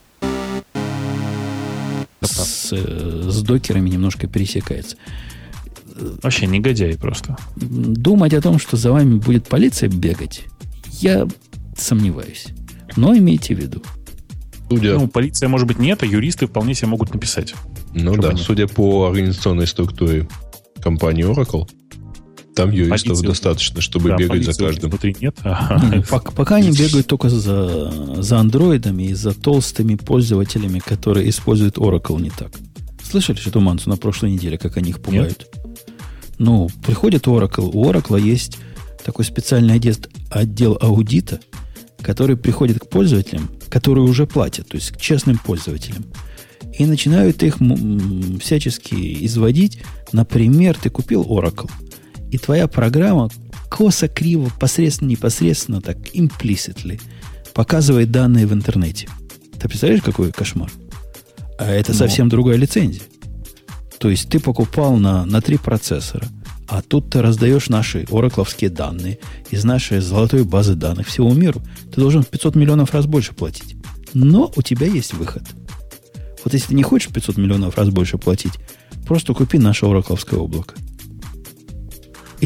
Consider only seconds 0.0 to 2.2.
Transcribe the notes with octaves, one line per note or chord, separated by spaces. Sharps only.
C2 C3 G3
G#2 C#3